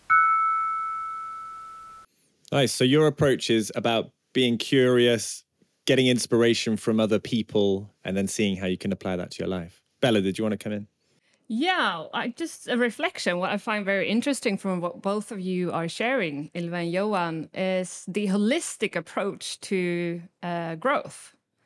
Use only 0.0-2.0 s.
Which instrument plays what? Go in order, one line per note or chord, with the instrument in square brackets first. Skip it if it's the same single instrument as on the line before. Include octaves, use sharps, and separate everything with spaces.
[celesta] E6 F#6 C#7